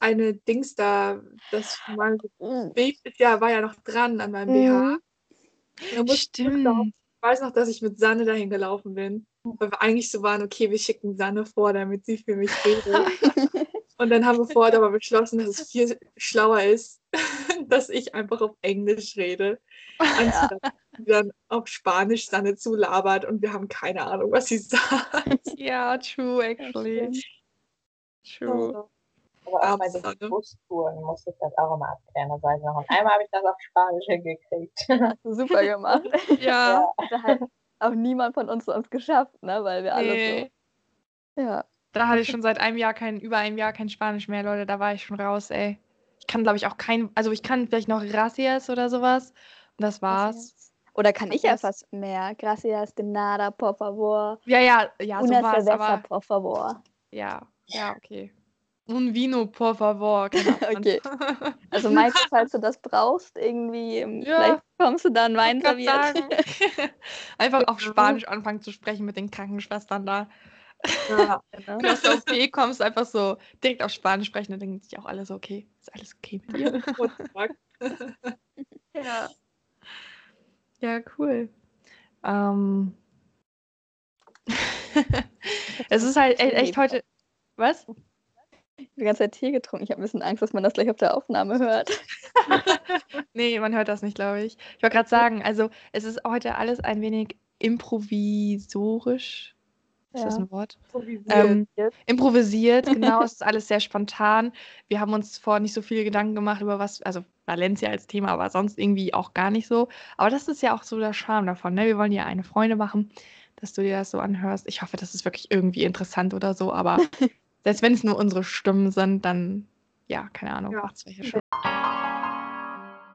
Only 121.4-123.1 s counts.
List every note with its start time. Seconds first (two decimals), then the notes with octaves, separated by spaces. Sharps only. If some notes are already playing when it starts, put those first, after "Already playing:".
121.53 C6
121.65 G3 A#3 C#4 A#5 C#6
121.84 C6 D#6
122.04 G#5 C6
122.23 C6 D#6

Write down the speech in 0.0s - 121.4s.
eine Dings da, das mein Mhm. Baby ja, war ja noch dran an meinem BH. Mhm. Musste ich noch- Stimmt. Ich weiß noch, dass ich mit Sanne dahin gelaufen bin. Weil wir eigentlich so waren, okay, wir schicken Sanne vor, damit sie für mich redet. Und dann haben wir vorher aber beschlossen, dass es viel schlauer ist, dass ich einfach auf Englisch rede, anstatt sie dann auf Spanisch Sanne zulabert und wir haben keine Ahnung, was sie sagt. Ja, true, actually. True. Aber auch bei den Bustouren musste ich das auch immer abklären. Das weiß ich noch. Und einmal habe ich das auf Spanisch hingekriegt. Hast du super gemacht. Ja. Hat auch niemand von uns sonst geschafft, ne? Weil wir alle Nee. so. Ja. Da hatte ich schon seit einem Jahr kein, über einem Jahr kein Spanisch mehr, Leute. Da war ich schon raus, ey. Ich kann, glaube ich, auch kein, also ich kann vielleicht noch Gracias oder sowas. Und das war's. Oder kann ich ja fast mehr? Gracias de nada, por favor. Ja, ja, ja, so Una war's, cerveza, aber por favor. ja, ja, okay. Un vino, por favor. Okay. Also Michael, falls du das brauchst, irgendwie, ähm, Ja. vielleicht kommst du dann Wein serviert. sagen. Einfach auf Spanisch anfangen zu sprechen mit den Krankenschwestern da. Ja, Ne? Wenn du aus der OP kommst, einfach so direkt auf Spanisch sprechen, dann denken sich auch alle so, okay, ist alles okay mit dir? Ja. Ja, cool. Ähm. es ist halt echt heute. Was? Ich habe die ganze Zeit Tee getrunken. Ich habe ein bisschen Angst, dass man das gleich auf der Aufnahme hört. Nee, man hört das nicht, glaube ich. Ich wollte gerade sagen, also es ist heute alles ein wenig improvisorisch. Ist das Ja. ein Wort? improvisiert. Ähm, improvisiert, genau. es ist alles sehr spontan. Wir haben uns vor nicht so viele Gedanken gemacht über was, also Valencia als Thema, aber sonst irgendwie auch gar nicht so. Aber das ist ja auch so der Charme davon. Ne? Wir wollen dir eine Freunde machen, dass du dir das so anhörst. Ich hoffe, das ist wirklich irgendwie interessant oder so, aber selbst wenn es nur unsere Stimmen sind, dann, ja, keine Ahnung, Ja, macht es welche schon.